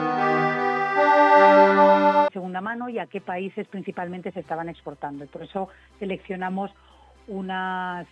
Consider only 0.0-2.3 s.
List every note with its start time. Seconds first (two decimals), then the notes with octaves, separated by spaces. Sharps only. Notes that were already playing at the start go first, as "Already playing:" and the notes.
Already playing: D#3 B3
0.17 G4
0.58 G4
0.97 D4
1.36 G3
1.75 D4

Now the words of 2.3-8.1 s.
segunda mano y a qué países principalmente se estaban exportando. Y por eso seleccionamos unas